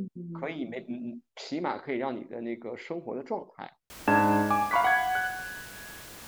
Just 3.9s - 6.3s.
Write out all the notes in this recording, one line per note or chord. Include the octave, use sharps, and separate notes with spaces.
G#2 D4 A5 G#6 E7
G#5 D6
F5 A#5 B5 C#6 F#6 B6
F#5 G#6
F#6